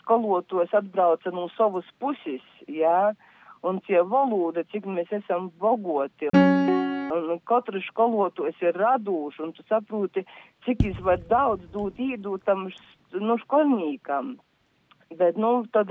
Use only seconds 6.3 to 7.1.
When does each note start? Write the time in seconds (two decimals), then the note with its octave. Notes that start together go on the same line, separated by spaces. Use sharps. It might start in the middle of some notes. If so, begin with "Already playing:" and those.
6.33 F#3 C#4
6.68 F#4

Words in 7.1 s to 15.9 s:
un katrs skolotos ir radūši, un tu saproti, cik viņš var daudz dūt īdūt tam, nu, skolnīkam. Bet, nu, tad